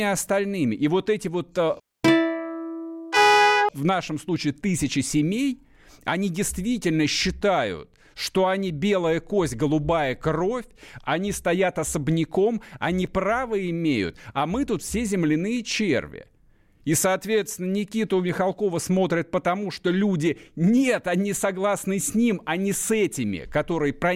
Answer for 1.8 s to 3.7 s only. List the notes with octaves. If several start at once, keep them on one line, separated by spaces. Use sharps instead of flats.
E4 D5
G#4 B4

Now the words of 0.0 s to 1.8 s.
остальными. И вот эти вот, э,